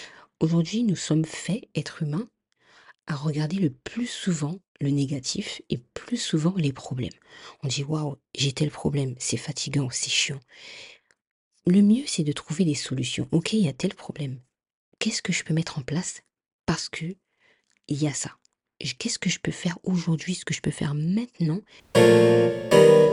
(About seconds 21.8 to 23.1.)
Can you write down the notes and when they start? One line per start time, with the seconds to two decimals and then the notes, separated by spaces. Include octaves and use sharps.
21.95 A#2 F3 F#3 A3
22.71 D#3 F#3 G3 B3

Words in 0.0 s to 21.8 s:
Aujourd'hui, nous sommes faits, êtres humains, à regarder le plus souvent le négatif et plus souvent les problèmes. On dit waouh, j'ai tel problème, c'est fatigant, c'est chiant. Le mieux, c'est de trouver des solutions. Ok, il y a tel problème. Qu'est-ce que je peux mettre en place parce que il y a ça? Qu'est-ce que je peux faire aujourd'hui, ce que je peux faire maintenant